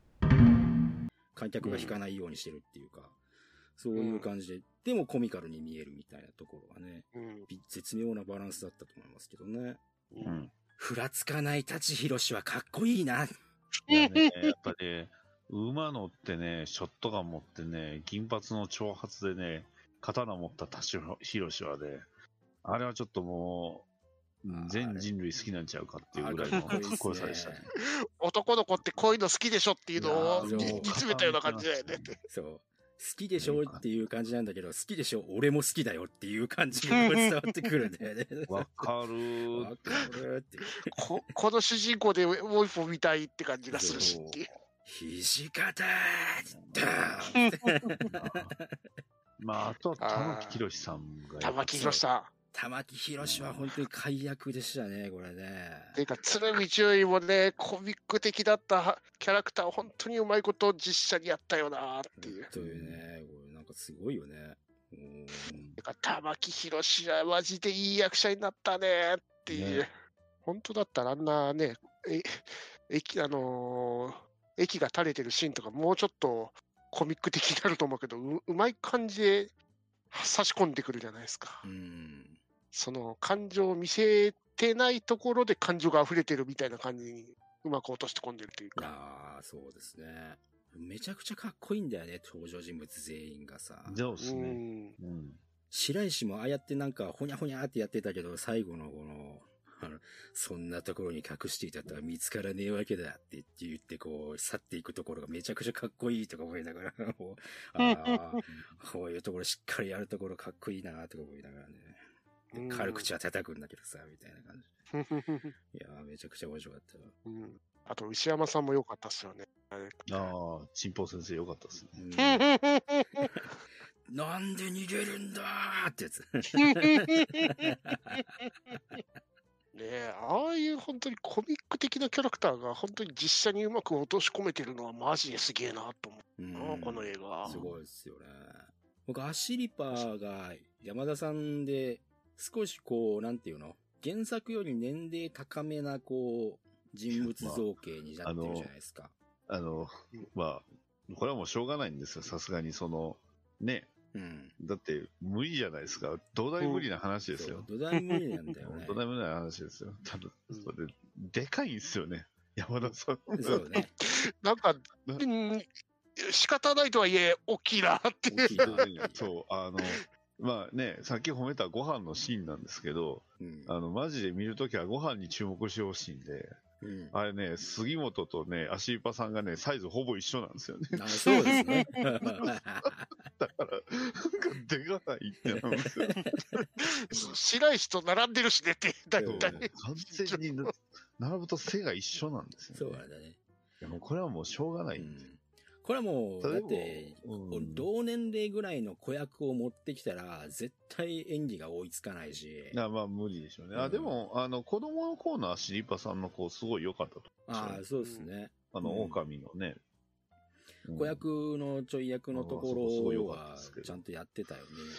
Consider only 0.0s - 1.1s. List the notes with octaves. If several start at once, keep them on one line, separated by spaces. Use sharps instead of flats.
D#3
C3
A#2
E3